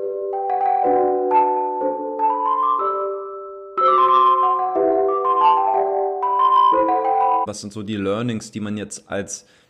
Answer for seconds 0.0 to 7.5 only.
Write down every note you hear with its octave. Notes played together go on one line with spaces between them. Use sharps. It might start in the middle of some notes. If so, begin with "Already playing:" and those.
Already playing: G4 B4 D5
G5
F#5
G5
F#5
D4 F#4 B4 D5
A5
D4 A4 C5
A5
B5
C6
D6
G4 D5 E6
F#4 C5 E6
D6
C6
D6
C6
F#5
F#5
E4 G4 B4 E5
F#5
D6
C6
A5
G5
E5
G4 D5 F#5
B5
C6
B5
E4 A4 C5
F#5
G5
B5